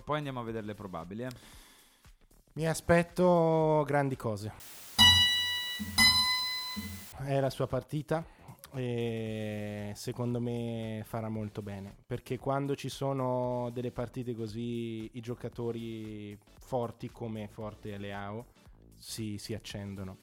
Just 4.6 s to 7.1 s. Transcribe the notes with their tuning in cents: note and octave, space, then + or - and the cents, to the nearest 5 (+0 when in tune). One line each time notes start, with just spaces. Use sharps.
B5 -15
B5 +35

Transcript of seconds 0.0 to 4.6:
Poi andiamo a vedere le probabili. eh. Mi aspetto grandi cose.